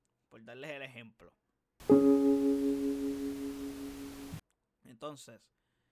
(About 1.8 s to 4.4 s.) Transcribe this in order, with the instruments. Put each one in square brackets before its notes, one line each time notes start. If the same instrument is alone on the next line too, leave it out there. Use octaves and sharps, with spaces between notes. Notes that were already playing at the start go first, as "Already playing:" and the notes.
[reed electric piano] C#4 G#4